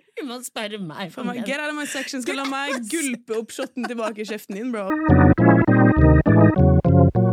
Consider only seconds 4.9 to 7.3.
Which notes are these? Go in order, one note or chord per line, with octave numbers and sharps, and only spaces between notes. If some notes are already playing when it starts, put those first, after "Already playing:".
Already playing: D#4
F2 C#3 F#3 B3 D4
A#2 F3 G#3 C#4 E4
A#2 G3 C4 D#4
D2 C3 D#3
A2 E3 G#3 D4
D#4
E2 C#3 F#3
F#2 C#3 F3
A#2 F#3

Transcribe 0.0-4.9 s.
Du må spørre meg. Faen meg, Get out of my section. Skal la meg gulpe opp shotten tilbake i kjeften din, bro.